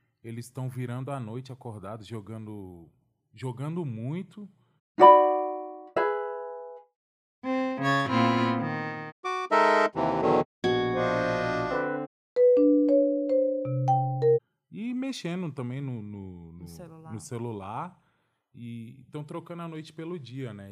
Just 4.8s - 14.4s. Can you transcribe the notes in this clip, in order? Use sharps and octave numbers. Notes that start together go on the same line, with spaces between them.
D#4 F#4 D5 B5
G#4 B4 E5
C4
C#3 C#5 G#6 A6
A#2 B3 C4 E4 F4
D#3
F#4 D6
G#3 D#4 A4 A#4 D#5 E5
D#2 C3 E3
E2 B2 D3 D#3 F#3
A#1 B2 F#4 G#6
F3 D4 C5 D#5
D3 C4 B4
B4
D4
C#5
C5
C3
G5
A#4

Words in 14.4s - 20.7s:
e mexendo também no, no, no- celular. no celular e estão trocando a noite pelo dia, né?